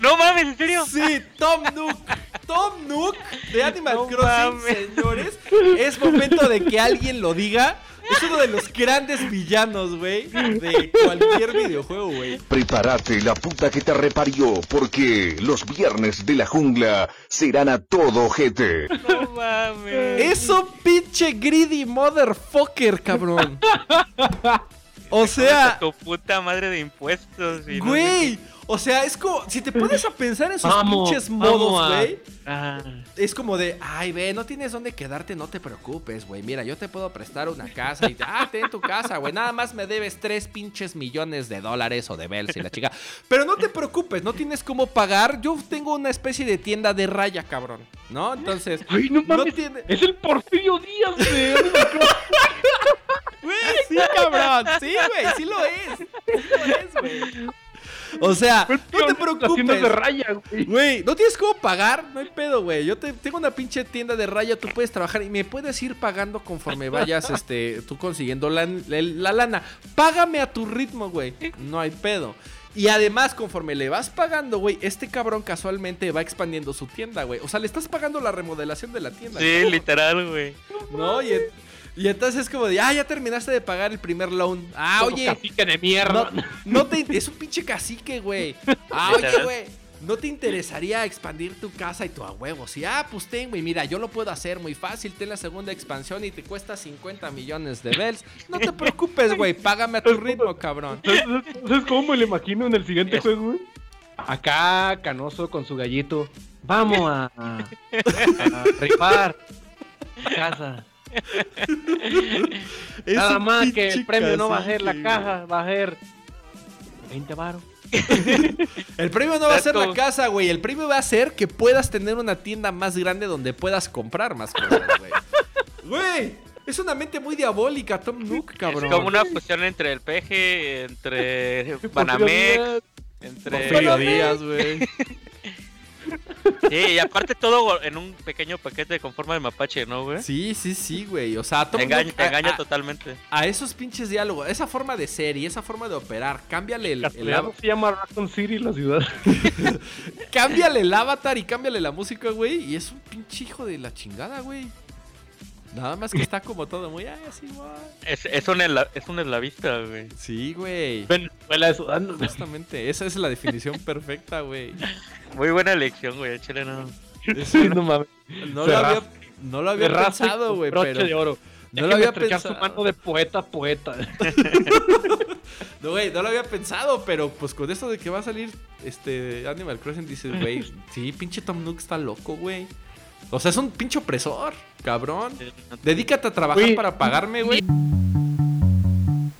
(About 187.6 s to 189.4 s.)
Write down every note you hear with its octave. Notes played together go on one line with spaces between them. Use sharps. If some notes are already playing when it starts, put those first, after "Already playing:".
Already playing: F#3
D3
F#2
D3
D3
F#2
F#2
D3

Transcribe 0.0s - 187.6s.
No mames, ¿en serio? Sí, Tom Nook. Tom Nook de Animal Crossing, señores. Es momento de que alguien lo diga. Es uno de los grandes villanos, güey, de cualquier videojuego, güey. Prepárate la puta que te reparió, porque los viernes de la jungla serán a todo gente. No mames. Eso pinche greedy motherfucker, cabrón. O sea. Tu puta madre de impuestos. güey. O sea, es como, si te pones a pensar en sus Vamos, pinches modos, güey. Ah, Es como de, ay, ve, no tienes dónde quedarte, no te preocupes, güey. Mira, yo te puedo prestar una casa y, ah, ten tu casa, güey. Nada más me debes tres pinches millones de dólares o de bells y la chica. Pero no te preocupes, no tienes cómo pagar. Yo tengo una especie de tienda de raya, cabrón. ¿No? Entonces, Ay, no mames. tiene- Es el Porfirio Díaz, güey. Güey, sí, cabrón. Sí, güey, sí lo es. Sí lo es, güey. O sea, no te tiendas de preocupes. raya, güey. Güey, no tienes cómo pagar, no hay pedo, güey. Yo te, tengo una pinche tienda de raya, tú puedes trabajar y me puedes ir pagando conforme vayas, este, tú consiguiendo la, la- la lana. Págame a tu ritmo, güey. No hay pedo. Y además, conforme le vas pagando, güey, este cabrón casualmente va expandiendo su tienda, güey. O sea, le estás pagando la remodelación de la tienda. Sí, literal, güey. ¿No? Y, en- y entonces es como de, ah, ya terminaste de pagar el primer loan. Ah, Como oye, cacique de no, mierda. no te, es un pinche cacique, güey. Ah, oye, güey. ¿No te interesaría expandir tu casa y tu a huevo? Sí, ah, pues ten, güey. Mira, yo lo puedo hacer muy fácil. Ten la segunda expansión y te cuesta 50 millones de bells. No te preocupes, güey. Págame a tu ritmo, cabrón. ¿Sabes, ¿Sabes cómo me lo imagino en el siguiente juego, güey? Acá, Canoso con su gallito. Vamos a, a, a rifar casa. Nada más que el premio no va a ser la caja, va a ser 20 baros. El premio no va a ser la casa, güey. El premio va a ser que puedas tener una tienda más grande donde puedas comprar más cosas, güey. Güey, es una mente muy diabólica, Tom Nook, cabrón. Es como una fusión entre el peje, entre Banamex, entre... Porfirio Díaz, güey. Sí, y aparte todo en un pequeño paquete con forma de mapache, ¿no, güey? Sí, sí, sí, güey. O sea, engaña, te engaña a- totalmente. a esos pinches diálogos, esa forma de ser y esa forma de operar, cámbiale el, el se llama Raccoon City la ciudad. cámbiale el avatar y cámbiale la música, güey, y es un pinche hijo de la chingada, güey. Nada más que está como todo muy así, güey. Es, es, un, es un eslavista, güey. Sí, güey. Venezuela de Sudán. Justamente, esa es la definición perfecta, güey. Muy buena elección, güey, el chileno. Sí, no mames. No lo había, no lo había pensado, güey, pero de oro. no lo había estrechar su pensado. mano de poeta a poeta. No, güey, no lo había pensado, pero pues con esto de que va a salir este Animal Crossing dices, güey, sí, pinche Tom Nook está loco, güey. O sea, es un pinche opresor, cabrón. Dedícate a trabajar para pagarme, güey.